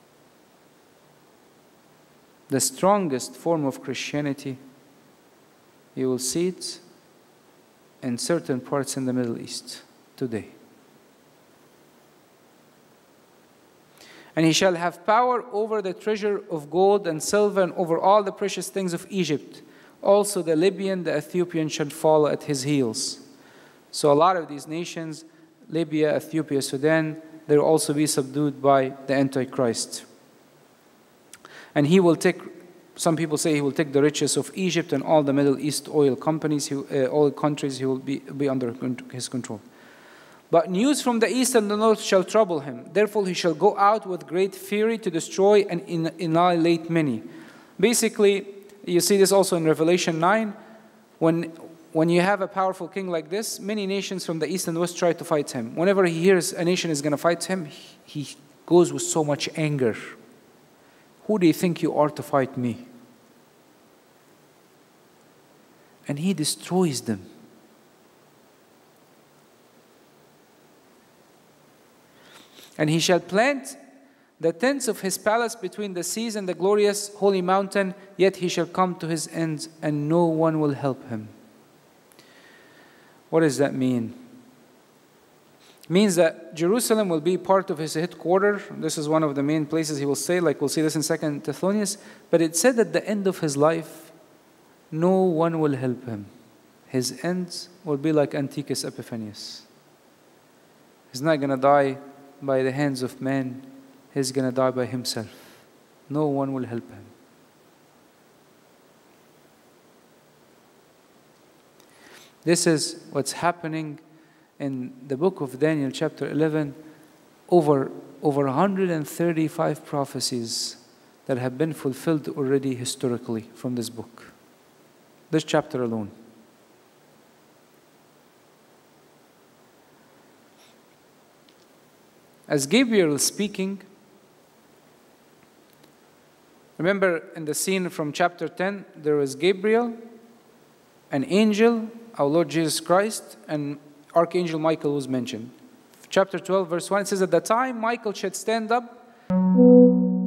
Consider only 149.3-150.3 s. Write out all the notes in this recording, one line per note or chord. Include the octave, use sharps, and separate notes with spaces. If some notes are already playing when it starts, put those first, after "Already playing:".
Already playing: F#3
B3